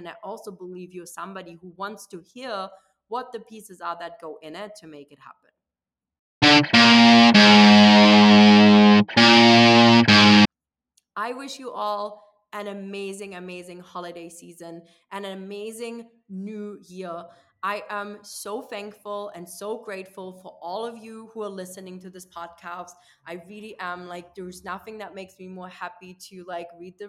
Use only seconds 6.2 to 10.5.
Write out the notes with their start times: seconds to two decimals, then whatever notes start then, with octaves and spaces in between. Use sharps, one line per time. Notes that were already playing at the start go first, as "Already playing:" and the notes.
6.42 D3
6.74 A#2
7.35 G#2
9.17 A#2
10.08 G#2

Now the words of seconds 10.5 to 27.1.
I wish you all an amazing, amazing holiday season and an amazing new year. I am so thankful and so grateful for all of you who are listening to this podcast. I really am like, there's nothing that makes me more happy to like read the